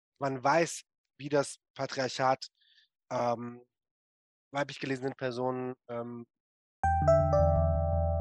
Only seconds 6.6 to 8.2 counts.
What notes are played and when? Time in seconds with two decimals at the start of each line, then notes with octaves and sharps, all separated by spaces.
6.83 E2 G5
7.02 D3
7.08 E5
7.20 E2
7.33 D5
7.39 E2
7.56 E2
7.75 E2
7.93 E2